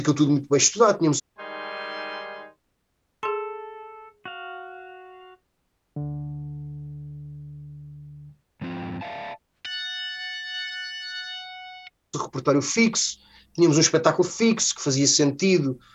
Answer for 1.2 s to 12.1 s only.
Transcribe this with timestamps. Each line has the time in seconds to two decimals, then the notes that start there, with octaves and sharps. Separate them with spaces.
1.38 D#3 G3 G#3 D#4 G#5 C6
3.23 G#4 A4 C6
4.25 F#4 F5
5.96 D2 D3
8.61 G#2 F3 C4 F4
9.01 D5 E5 F5 A5
9.65 F#5 A6